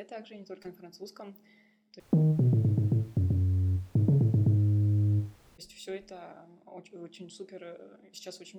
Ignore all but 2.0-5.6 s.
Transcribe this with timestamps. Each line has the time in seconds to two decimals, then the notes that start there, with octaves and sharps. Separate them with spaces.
2.13 D#3
2.39 B2
2.53 A2
2.65 G#2
2.78 G#2
2.92 A2
3.17 F#2
3.30 F#2
3.95 G#2
4.08 C#3
4.21 A2
4.34 G#2
4.46 G#2